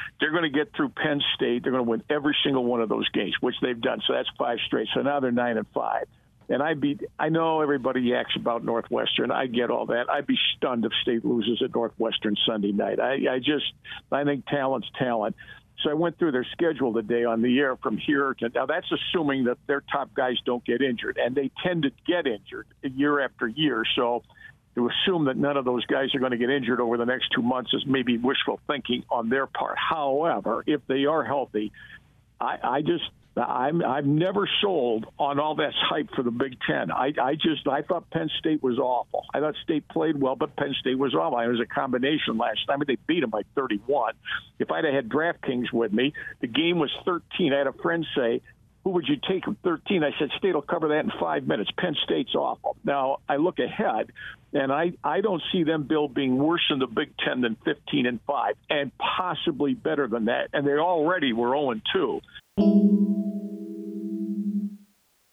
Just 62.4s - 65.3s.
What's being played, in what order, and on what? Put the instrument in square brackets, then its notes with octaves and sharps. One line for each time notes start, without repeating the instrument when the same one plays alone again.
[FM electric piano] G3 G#3 E4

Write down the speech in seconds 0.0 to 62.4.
They're going to get through Penn State. They're going to win every single one of those games, which they've done. So that's five straight. So now they're nine and five. And I'd be, I know everybody yaks about Northwestern. I get all that. I'd be stunned if State loses at Northwestern Sunday night. I, I just, I think talent's talent. So I went through their schedule today on the air from here to now. That's assuming that their top guys don't get injured, and they tend to get injured year after year. So to assume that none of those guys are going to get injured over the next two months is maybe wishful thinking on their part. However, if they are healthy, I, I just I'm I've never sold on all this hype for the Big Ten. I I just I thought Penn State was awful. I thought State played well, but Penn State was awful. It was a combination last time. I mean, they beat them by 31. If I'd have had DraftKings with me, the game was 13. I had a friend say, who would you take from 13? I said, State will cover that in five minutes. Penn State's awful. Now, I look ahead, and I, I don't see them, Bill, being worse in the Big Ten than 15 and 5, and possibly better than that. And they already were 0 and 2.